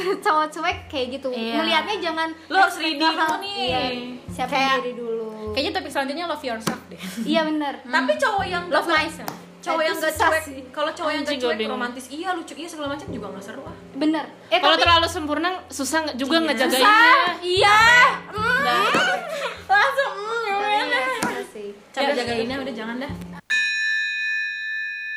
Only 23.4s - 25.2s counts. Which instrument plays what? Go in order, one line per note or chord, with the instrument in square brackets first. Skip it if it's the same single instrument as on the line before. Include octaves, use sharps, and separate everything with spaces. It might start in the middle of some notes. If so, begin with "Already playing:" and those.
[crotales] G#6 A6 D#7